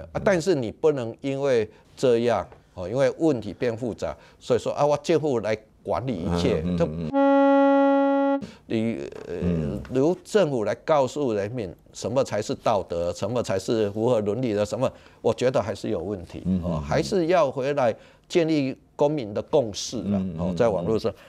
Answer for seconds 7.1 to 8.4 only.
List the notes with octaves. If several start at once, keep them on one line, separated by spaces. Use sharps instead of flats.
C#4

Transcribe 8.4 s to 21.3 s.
你呃由政府来告诉人民什么才是道德，什么才是符合伦理的，什么我觉得还是有问题哦，还是要回来建立公民的共识了哦，在网络上。